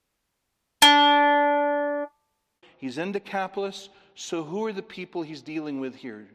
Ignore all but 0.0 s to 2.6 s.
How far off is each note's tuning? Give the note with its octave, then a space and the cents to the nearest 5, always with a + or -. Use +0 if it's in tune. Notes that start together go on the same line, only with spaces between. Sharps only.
D4 -20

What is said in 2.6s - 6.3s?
He's in Decapolis. So who are the people he's dealing with here?